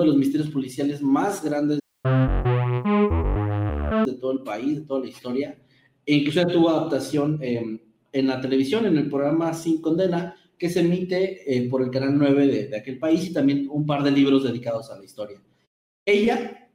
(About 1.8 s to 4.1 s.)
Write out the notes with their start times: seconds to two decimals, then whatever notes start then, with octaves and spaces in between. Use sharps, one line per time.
2.05 C3
2.28 F#1
2.45 B2
2.65 B2
2.85 G#3
3.10 E2
3.24 G1
3.36 G#2
3.70 D2
3.91 A3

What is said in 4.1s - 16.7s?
de todo el país, de toda la historia, e incluso tuvo adaptación eh, en la televisión, en el programa Sin Condena, que se emite eh, por el canal 9 de, de, aquel país y también un par de libros dedicados a la historia. Ella,